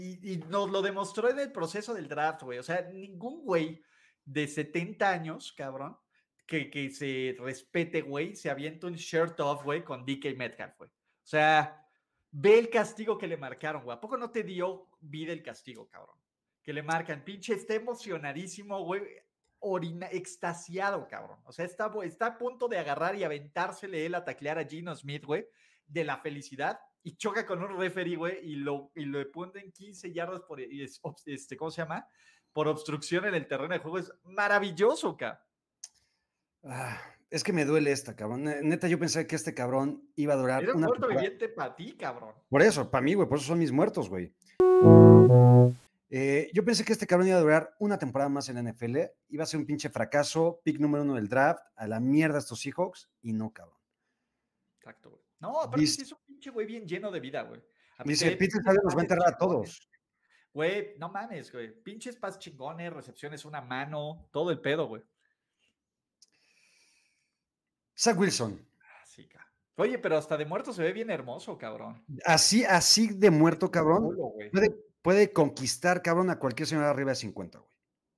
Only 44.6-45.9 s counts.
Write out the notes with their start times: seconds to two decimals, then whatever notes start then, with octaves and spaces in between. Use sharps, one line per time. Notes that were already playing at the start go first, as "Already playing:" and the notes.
Already playing: F#4
44.83 A2 E3
45.27 B2